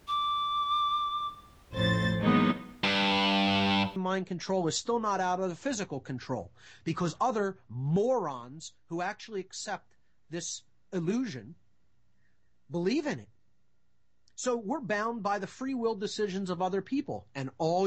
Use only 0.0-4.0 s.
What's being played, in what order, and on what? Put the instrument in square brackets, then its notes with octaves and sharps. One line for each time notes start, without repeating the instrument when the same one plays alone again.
[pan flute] D6
[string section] A1 F2 A2 C5 A6
E3 F#3 G#3 A#3 B3 D#4
[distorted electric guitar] G2